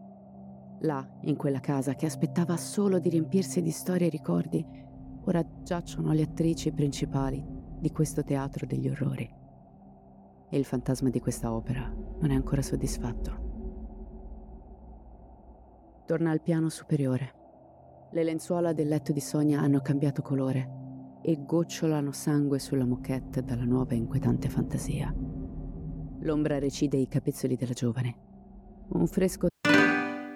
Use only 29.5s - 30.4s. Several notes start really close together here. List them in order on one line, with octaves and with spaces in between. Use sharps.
D4 B4 G4 B3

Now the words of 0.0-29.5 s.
Là, in quella casa che aspettava solo di riempirsi di storie e ricordi, ora giacciono le attrici principali di questo teatro degli orrori e il fantasma di questa opera non è ancora soddisfatto. Torna al piano superiore. Le lenzuola del letto di Sonia hanno cambiato colore e gocciolano sangue sulla moquette dalla nuova inquietante fantasia. L'ombra recide i capezzoli della giovane. Un fresco